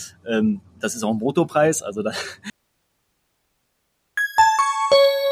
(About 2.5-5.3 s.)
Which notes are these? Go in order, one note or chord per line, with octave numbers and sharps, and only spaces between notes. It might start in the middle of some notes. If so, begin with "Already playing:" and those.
G#6
A5
C#6
C#5